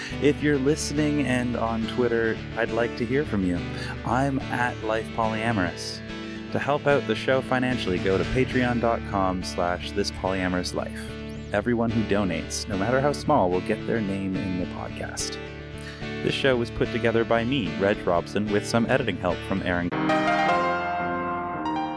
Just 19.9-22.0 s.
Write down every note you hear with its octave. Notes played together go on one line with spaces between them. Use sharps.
C2 C3 D#3
D#5 G5
F5
G5
F2 F3 C5 F5
G1 F2 F3
D#2 D#3
A#5
G5